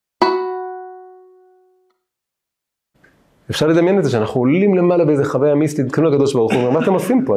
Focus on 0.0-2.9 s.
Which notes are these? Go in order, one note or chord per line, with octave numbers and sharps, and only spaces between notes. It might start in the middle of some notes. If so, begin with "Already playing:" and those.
F#4 F#5 B5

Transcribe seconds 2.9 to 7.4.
אפשר לדמיין את זה שאנחנו עולים למעלה באיזה חוויה מיסטית, תקנו לקדוש ברוך הוא, מה אתם עושים פה?